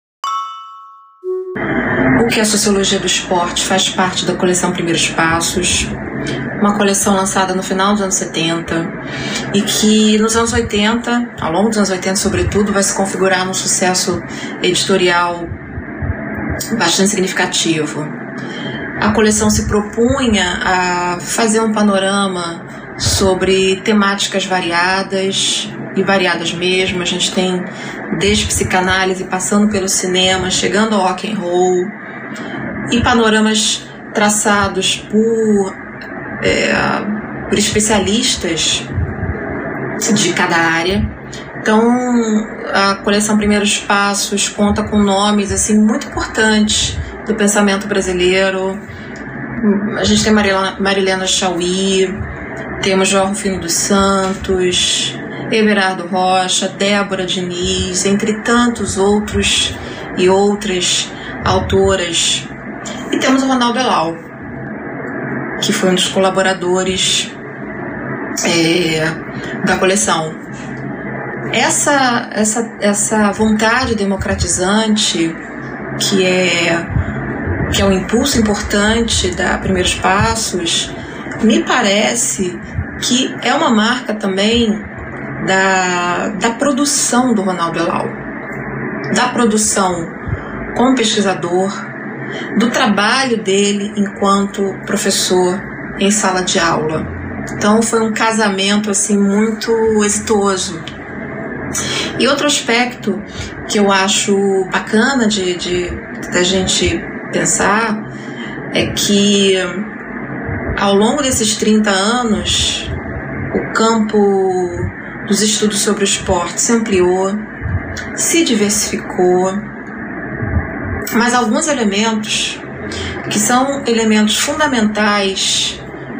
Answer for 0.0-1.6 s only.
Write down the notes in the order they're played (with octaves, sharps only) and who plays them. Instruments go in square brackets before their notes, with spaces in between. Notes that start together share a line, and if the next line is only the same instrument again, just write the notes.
[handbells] C#6 E6
[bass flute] F#4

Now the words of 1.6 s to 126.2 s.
O que é a Sociologia do Esporte faz parte da coleção Primeiros Passos, uma coleção lançada no final dos anos 70 e que nos anos 80, ao longo dos anos 80 sobretudo, vai se configurar num sucesso editorial bastante significativo. A coleção se propunha a fazer um panorama sobre temáticas variadas e variadas mesmo. A gente tem desde psicanálise, passando pelo cinema, chegando ao rock and roll e panoramas traçados por é, por especialistas de cada área. Então, a coleção Primeiros Passos conta com nomes assim muito importantes do pensamento brasileiro. A gente tem Marilena, Chauí, temos João Rufino dos Santos, Everardo Rocha, Débora Diniz, entre tantos outros e outras autoras. E temos o Ronaldo Elau, que foi um dos colaboradores é, da coleção. Essa, essa, essa vontade democratizante, que é, que é um impulso importante da Primeiros Passos, me parece que é uma marca também da, da produção do Ronaldo Elau, da produção como pesquisador, do trabalho dele enquanto professor em sala de aula. Então foi um casamento assim muito exitoso. E outro aspecto que eu acho bacana de, de da gente pensar é que ao longo desses 30 anos o campo dos estudos sobre o esporte se ampliou, se diversificou, mas alguns elementos que são elementos fundamentais,